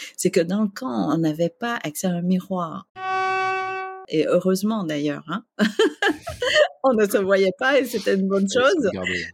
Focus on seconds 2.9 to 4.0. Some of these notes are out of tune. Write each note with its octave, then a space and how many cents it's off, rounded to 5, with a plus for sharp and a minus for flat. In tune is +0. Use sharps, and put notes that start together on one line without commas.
F#4 +40